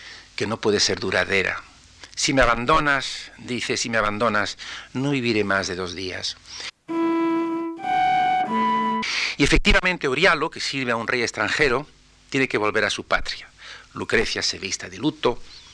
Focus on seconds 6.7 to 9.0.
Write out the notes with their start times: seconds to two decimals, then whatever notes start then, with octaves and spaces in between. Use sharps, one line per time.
6.92 E4
7.82 F#5 G5
8.47 A3 B5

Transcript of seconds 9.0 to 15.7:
Y efectivamente Orialo, que sirve a un rey extranjero, tiene que volver a su patria. Lucrecia se vista de luto